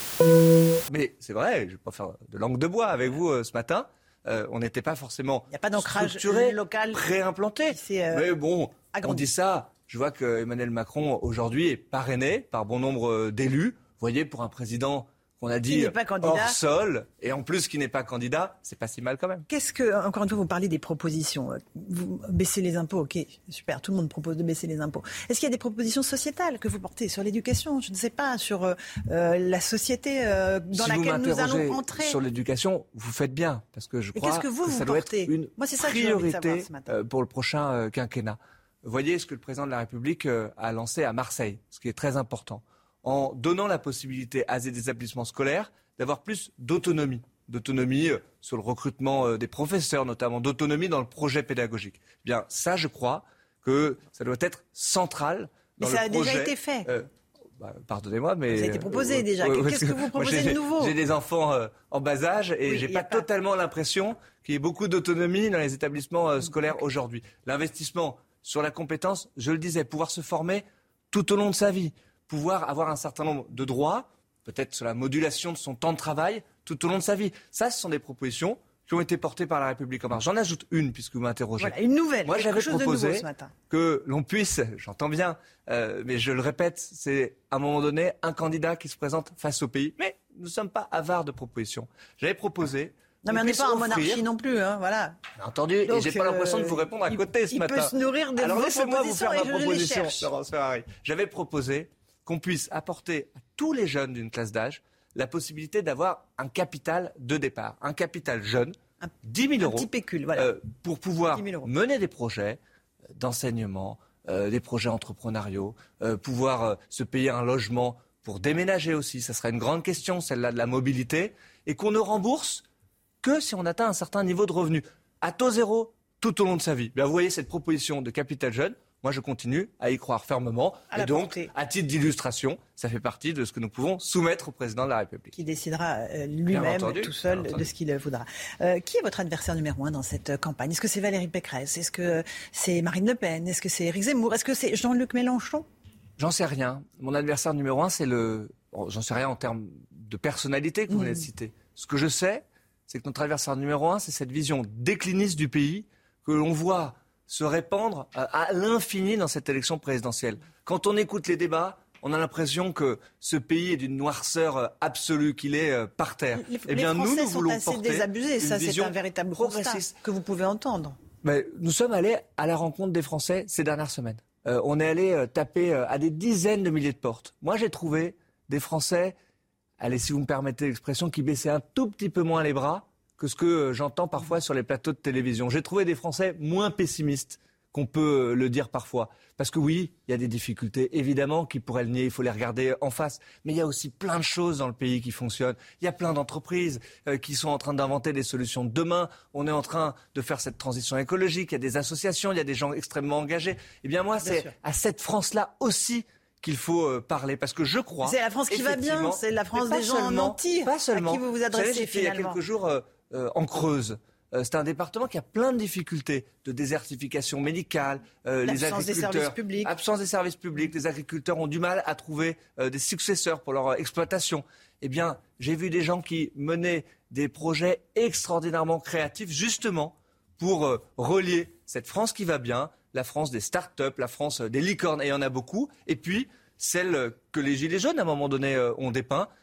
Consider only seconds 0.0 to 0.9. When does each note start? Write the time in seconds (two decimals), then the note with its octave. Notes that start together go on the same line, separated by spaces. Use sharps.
0.20 E3 B4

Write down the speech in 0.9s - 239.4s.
Mais c'est vrai, je ne vais pas faire de langue de bois avec vous euh, ce matin. Euh, on n'était pas forcément Il a pas structuré, local préimplanté. Mais bon, on agrandi. dit ça. Je vois que Emmanuel Macron aujourd'hui est parrainé par bon nombre d'élus. Vous voyez, pour un président qu'on a dit pas hors sol et en plus qui n'est pas candidat, c'est pas si mal quand même. Qu'est-ce que, encore une fois, vous parlez des propositions. Euh, Vous baissez les impôts, ok, super, tout le monde propose de baisser les impôts. Est-ce qu'il y a des propositions sociétales que vous portez sur l'éducation, je ne sais pas, sur euh, euh, la société euh, dans si laquelle nous allons entrer sur l'éducation, vous faites bien parce que je crois que vous, ça doit portez? être une Moi, ça savoir priorité ce pour le prochain quinquennat. Voyez ce que le président de la République a lancé à Marseille, ce qui est très important, en donnant la possibilité à des établissements scolaires d'avoir plus d'autonomie, d'autonomie euh, sur le recrutement euh, des professeurs, notamment d'autonomie dans le projet pédagogique. Eh Bien, ça, je crois que ça doit être central. Mais dans ça le a déjà été fait. Euh, bah, Pardonnez-moi, mais Ça a été proposé euh, déjà. Qu'est-ce que vous proposez de nouveau J'ai des enfants euh, en bas âge et Oui, j'ai pas, pas- totalement l'impression qu'il y ait beaucoup d'autonomie dans les établissements scolaires aujourd'hui. L'investissement sur la compétence, je le disais, pouvoir se former tout au long de sa vie, pouvoir avoir un certain nombre de droits, peut-être sur la modulation de son temps de travail tout au long de sa vie. Ça, ce sont des propositions qui ont été portées par la République en marche. J'en ajoute une puisque vous m'interrogez. Voilà, une nouvelle, Moi, j'avais chose de proposé nouveau ce matin. que l'on puisse, j'entends bien, euh, mais je le répète, c'est à un moment donné un candidat qui se présente face au pays. Mais nous ne sommes pas avares de propositions. J'avais proposé. Non, mais on n'est pas en monarchie non plus, hein, voilà. Entendu, et Donc, j'ai pas l'impression de vous euh, répondre à il- côté ce il matin. peut se nourrir de Alors laissez-moi vous faire et ma proposition. Laurence Ferrari. J'avais proposé qu'on puisse apporter à tous les jeunes d'une classe d'âge la possibilité d'avoir un capital de départ, un capital jeune, 10 000 euros, petit pécule, voilà. euh, pour pouvoir 10 000 euros. mener des projets euh, d'enseignement, euh, des projets entrepreneuriaux, euh, pouvoir se payer un logement pour déménager aussi. Ça sera une grande question, celle-là de la mobilité, et qu'on ne rembourse que si on atteint un certain niveau de revenu. À taux zéro tout au long de sa vie. Bien, vous voyez cette proposition de capital jeune. Moi, je continue à y croire fermement. À et donc, portée. à titre d'illustration, ça fait partie de ce que nous pouvons soumettre au président de la République. Qui décidera euh, lui-même, tout seul, de ce qu'il voudra. Euh, qui est votre adversaire numéro un dans cette campagne? Est-ce que c'est Valérie Pécresse? Est-ce que c'est Marine Le Pen? Est-ce que c'est Éric Zemmour? Est-ce que c'est Jean-Luc Mélenchon? J'en sais rien. Mon adversaire numéro un, c'est le. bon, J'en sais rien en termes de personnalité que vous venez de citer. Ce que je sais, c'est que notre adversaire numéro un, c'est cette vision décliniste du pays que l'on voit se répandre à, à l'infini dans cette élection présidentielle. Quand on écoute les débats, on a l'impression que ce pays est d'une noirceur euh, absolue, qu'il est euh, par terre. Les, eh bien, les Français nous sont voulons assez désabusés. Ça, c'est un véritable progressiste. que vous pouvez entendre. Mais nous sommes allés à la rencontre des Français ces dernières semaines. Euh, on est allé euh, taper euh, à des dizaines de milliers de portes. Moi, j'ai trouvé des Français, allez, si vous me permettez l'expression, qui baissaient un tout petit peu moins les bras que ce que euh, j'entends parfois sur les plateaux de télévision. J'ai trouvé des Français moins pessimistes qu'on peut euh, le dire parfois. Parce que oui, il y a des difficultés, évidemment, qui pourraient le nier, il faut les regarder en face. Mais il y a aussi plein de choses dans le pays qui fonctionnent. Il y a plein d'entreprises euh, qui sont en train d'inventer des solutions de demain. On est en train de faire cette transition écologique. Il y a des associations, il y a des gens extrêmement engagés. Eh bien moi, c'est à cette France-là aussi qu'il faut euh, parler. Parce que je crois... C'est la France qui va bien, c'est la France des gens en nantis Pas à seulement. qui vous vous savez, adressez, j'étais il y a finalement. quelques jours euh, en Creuse. Euh, c'est un département qui a plein de difficultés de désertification médicale. Euh, les L'absence des agriculteurs, services publics. absence des services publics. Les agriculteurs ont du mal à trouver euh, des successeurs pour leur euh, exploitation. Eh bien, j'ai vu des gens qui menaient des projets extraordinairement créatifs, justement pour euh, relier cette France qui va bien, la France des start-up, la France euh, des licornes, et il y en a beaucoup, et puis celle euh, que les Gilets jaunes, à un moment donné, euh, ont dépeint.